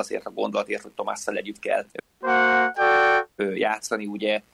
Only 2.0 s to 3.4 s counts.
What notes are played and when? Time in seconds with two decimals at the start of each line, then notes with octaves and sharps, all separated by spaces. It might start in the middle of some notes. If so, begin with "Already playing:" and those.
2.24 A#3 F#4 C5 F#5
2.77 F#4 A4 D5 G5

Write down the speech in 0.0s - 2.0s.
azért a gondolatért, hogy Tomásszal együtt kell